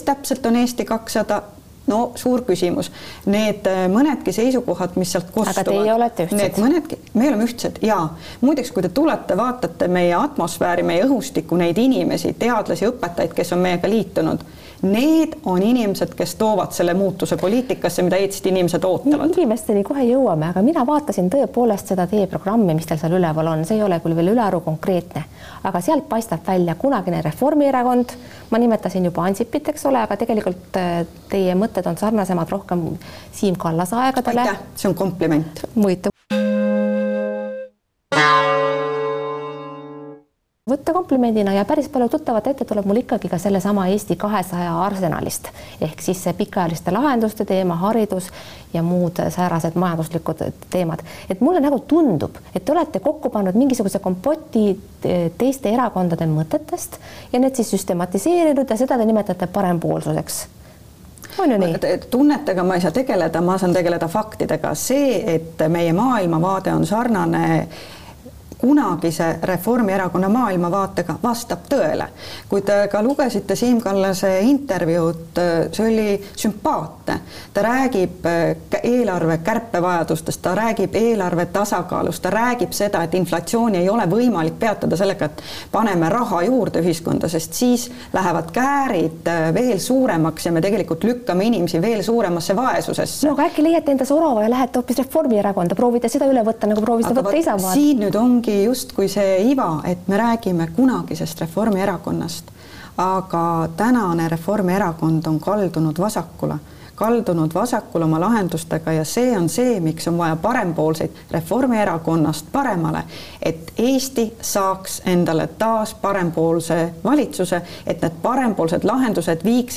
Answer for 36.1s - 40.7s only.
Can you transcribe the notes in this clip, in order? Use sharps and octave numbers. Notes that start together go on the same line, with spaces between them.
G#3 C5
D3 C#4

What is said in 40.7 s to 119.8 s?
võtta komplimendina ja päris palju tuttavat ette tuleb mul ikkagi ka sellesama Eesti kahesaja arsenalist ehk siis see pikaajaliste lahenduste teema, haridus ja muud säärased majanduslikud teemad. et mulle nagu tundub, et te olete kokku pannud mingisuguse kompoti teiste erakondade mõtetest ja need siis süstematiseerinud ja seda te nimetate parempoolsuseks on ju nii? tunnetega ma ei saa tegeleda, ma saan tegeleda faktidega, see, et meie maailmavaade on sarnane kunagise Reformierakonna maailmavaatega vastab tõele. kui te ka lugesite Siim Kallase intervjuud, see oli sümpaatne. ta räägib äh, eelarve kärpevajadustest, ta räägib eelarve tasakaalust, ta räägib seda, et inflatsiooni ei ole võimalik peatada sellega, et paneme raha juurde ühiskonda, sest siis lähevad käärid äh, veel suuremaks ja me tegelikult lükkame inimesi veel suuremasse vaesusesse. no aga äkki leiate enda sorava ja lähete hoopis Reformierakonda, proovite seda üle võtta, nagu proovisite võtta Isamaad. siin nüüd ongi ongi justkui see iva, et me räägime kunagisest Reformierakonnast, aga tänane Reformierakond on kaldunud vasakule, kaldunud vasakule oma lahendustega ja see on see, miks on vaja parempoolseid Reformierakonnast paremale, et Eesti saaks endale taas parempoolse valitsuse, et need parempoolsed lahendused viiks